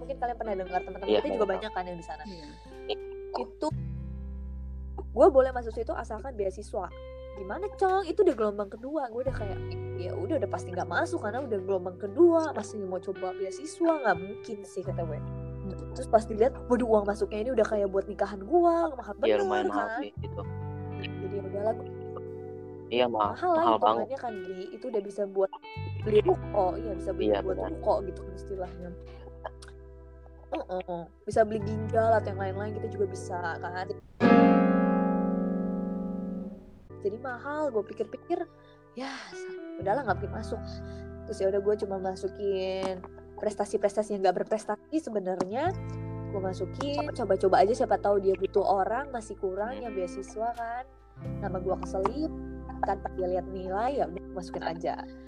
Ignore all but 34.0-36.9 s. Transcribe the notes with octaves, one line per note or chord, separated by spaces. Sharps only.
F#3 G#3 A#3 C4 C#4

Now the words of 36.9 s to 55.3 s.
Jadi mahal gue pikir-pikir ya udahlah nggak mungkin masuk. Terus ya udah gue cuma masukin prestasi-prestasi yang nggak berprestasi sebenarnya. Gue masukin coba-coba aja siapa tahu dia butuh orang masih kurang Hmm. ya beasiswa kan. Nama gue keselip tanpa dia lihat nilai ya udah masukin aja